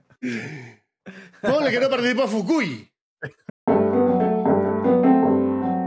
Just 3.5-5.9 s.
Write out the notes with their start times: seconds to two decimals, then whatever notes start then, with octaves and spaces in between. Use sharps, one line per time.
3.68 G2 A3
3.93 B3
4.06 F#3
4.20 A3
4.46 G2 A3
4.65 A3
4.84 F#3 B3
5.03 A3 C4
5.23 G2
5.62 F#3